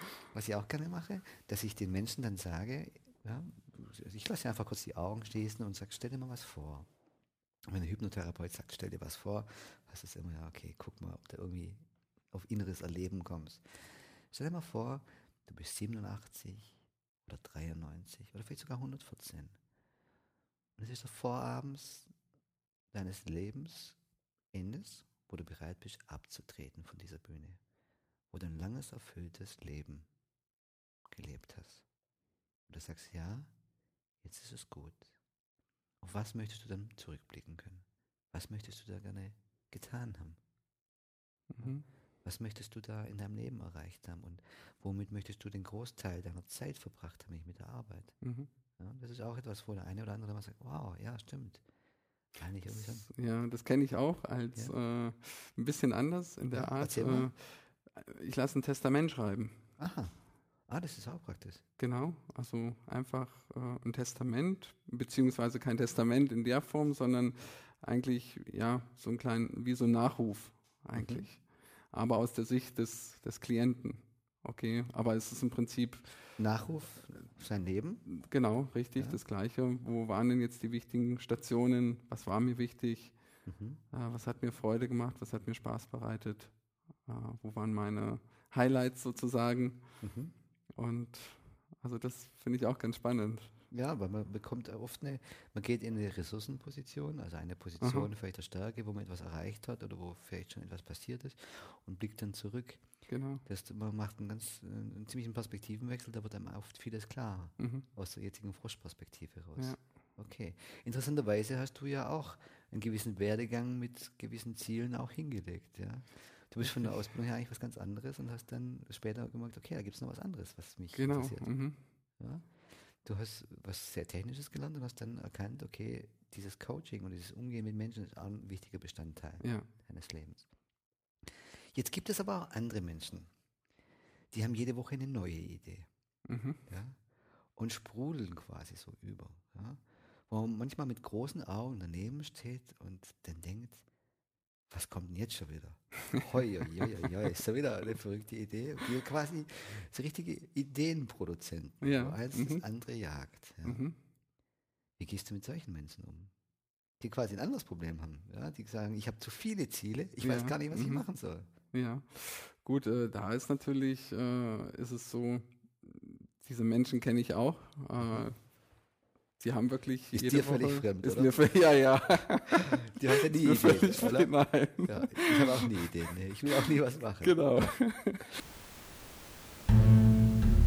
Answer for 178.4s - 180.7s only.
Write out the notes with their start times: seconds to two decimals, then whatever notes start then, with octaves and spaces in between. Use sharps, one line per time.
179.69 A#1 A2
180.42 D#1 D2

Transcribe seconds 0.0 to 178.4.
was ich auch gerne mache, dass ich den Menschen dann sage, ja, ich lasse einfach kurz die Augen schließen und sage, stell dir mal was vor. Und wenn ein Hypnotherapeut sagt, stell dir was vor, heißt es immer, ja, okay, guck mal, ob du irgendwie auf inneres Erleben kommst. Stell dir mal vor, du bist 87 oder 93 oder vielleicht sogar 114. Und es ist so vorabends, deines Lebensendes, wo du bereit bist, abzutreten von dieser Bühne, wo du ein langes, erfülltes Leben gelebt hast. Und du sagst, ja, jetzt ist es gut. Auf was möchtest du dann zurückblicken können? Was möchtest du da gerne getan haben? Mhm. Was möchtest du da in deinem Leben erreicht haben? Und womit möchtest du den Großteil deiner Zeit verbracht haben, mit der Arbeit? Mhm. Ja, das ist auch etwas, wo der eine oder andere mal sagt, wow, ja, stimmt. Kann ich irgendwie sagen. Ja, das kenne ich auch als ja. äh, ein bisschen anders in der ja, Art. Äh, ich lasse ein Testament schreiben. Aha. Ah, das ist auch praktisch. Genau, also einfach äh, ein Testament, beziehungsweise kein Testament in der Form, sondern eigentlich, ja, so ein klein, wie so ein Nachruf eigentlich. Mhm. Aber aus der Sicht des, des Klienten. Okay, aber es ist im Prinzip. Nachruf, sein Leben? Genau, richtig, ja. das Gleiche. Wo waren denn jetzt die wichtigen Stationen? Was war mir wichtig? Mhm. Äh, was hat mir Freude gemacht? Was hat mir Spaß bereitet? Äh, wo waren meine Highlights sozusagen? Mhm. Und also das finde ich auch ganz spannend. Ja, weil man bekommt oft eine, man geht in eine Ressourcenposition, also eine Position Aha. vielleicht der Stärke, wo man etwas erreicht hat oder wo vielleicht schon etwas passiert ist und blickt dann zurück. Genau. Das, man macht einen ganz, einen ziemlichen Perspektivenwechsel, da wird einem oft vieles klar mhm. aus der jetzigen Froschperspektive raus. Ja. Okay. Interessanterweise hast du ja auch einen gewissen Werdegang mit gewissen Zielen auch hingelegt, ja. Du bist von der Ausbildung her eigentlich was ganz anderes und hast dann später gemerkt, okay, da gibt es noch was anderes, was mich genau. interessiert. Mhm. Ja? Du hast was sehr Technisches gelernt und hast dann erkannt, okay, dieses Coaching und dieses Umgehen mit Menschen ist auch ein wichtiger Bestandteil ja. deines Lebens. Jetzt gibt es aber auch andere Menschen, die haben jede Woche eine neue Idee. Mhm. Ja, und sprudeln quasi so über. Ja, wo man manchmal mit großen Augen daneben steht und dann denkt, was kommt denn jetzt schon wieder? Hoi, hoi, hoi, hoi, ist ja wieder eine verrückte Idee. Wir quasi so richtige Ideenproduzenten, ja. als mhm. das andere jagt. Ja. Mhm. Wie gehst du mit solchen Menschen um? Die quasi ein anderes Problem haben. Ja? Die sagen, ich habe zu viele Ziele, ich ja. weiß gar nicht, was mhm. ich machen soll. Ja, gut, äh, da ist natürlich, äh, ist es so, diese Menschen kenne ich auch. Äh, die haben wirklich ist dir Woche, völlig fremd, ist oder? Mir, ja, ja. Die hat ja nie Ideen, oder? nein. Ja, ich habe auch nie Ideen. Nee. Ich will auch nie was machen. Genau.